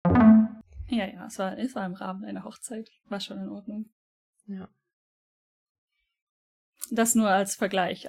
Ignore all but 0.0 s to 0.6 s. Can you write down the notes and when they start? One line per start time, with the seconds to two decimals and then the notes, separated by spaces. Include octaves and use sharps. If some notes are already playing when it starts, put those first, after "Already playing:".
0.05 F3
0.10 F#2
0.15 B3
0.20 A3